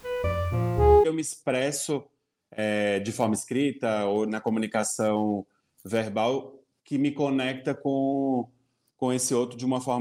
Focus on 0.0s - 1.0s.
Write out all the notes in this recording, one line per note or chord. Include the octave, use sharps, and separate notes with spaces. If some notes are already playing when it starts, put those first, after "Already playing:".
B4
F2 D5
A#2 F3
D2 G#4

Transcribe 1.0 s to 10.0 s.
eu me expresso é, de forma escrita ou na comunicação verbal que me conecta com com esse outro de uma forma